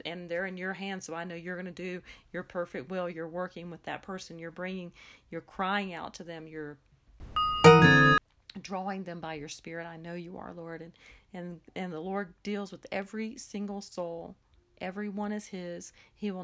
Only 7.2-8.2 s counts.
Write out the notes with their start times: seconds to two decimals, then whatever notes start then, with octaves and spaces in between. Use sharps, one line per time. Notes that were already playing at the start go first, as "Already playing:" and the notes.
7.36 D#6
7.64 E3 A#4 F#5 D#6 D#7
7.82 D3 C4 G#6 A6